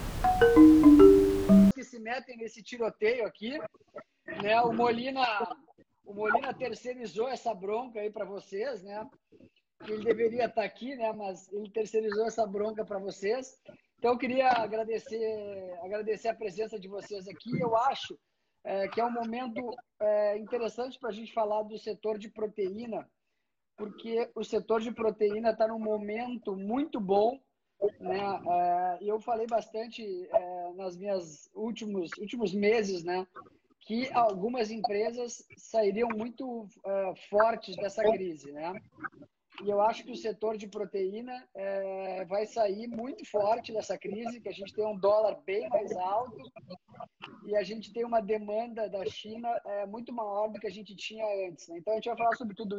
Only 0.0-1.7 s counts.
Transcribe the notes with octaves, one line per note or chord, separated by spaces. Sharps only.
F#5
A#4
D#4
D4
G4
G3